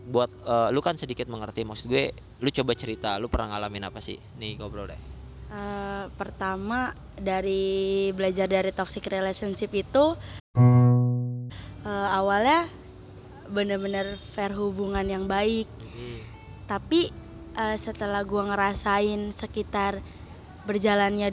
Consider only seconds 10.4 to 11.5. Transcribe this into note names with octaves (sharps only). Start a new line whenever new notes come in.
B2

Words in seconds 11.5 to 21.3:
eh, awalnya bener-bener fair hubungan yang baik. Tapi eh, setelah gua ngerasain sekitar berjalannya